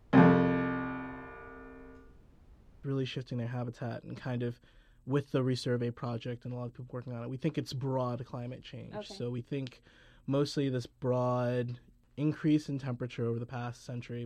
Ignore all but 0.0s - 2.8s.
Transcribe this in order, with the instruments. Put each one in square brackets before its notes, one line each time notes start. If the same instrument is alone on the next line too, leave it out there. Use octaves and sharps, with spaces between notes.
[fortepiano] C2 F2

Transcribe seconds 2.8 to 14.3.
really shifting their habitat and kind of with the resurvey project and a lot of people working on it, we think it's broad climate change. Okay. So we think mostly this broad increase in temperature over the past century,